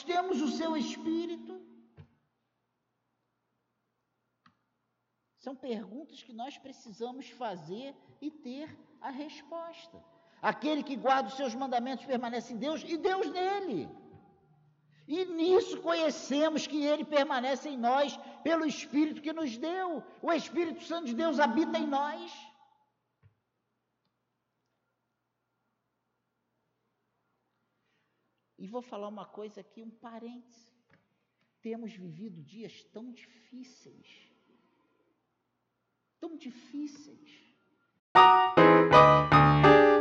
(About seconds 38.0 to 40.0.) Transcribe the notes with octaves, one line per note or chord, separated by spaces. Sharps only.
F#4 A#5 D6 D#6
E3 C4 D#4 G#4 C5
D2 B4 D#5 D6
D2 D#6
D4 G4 G#4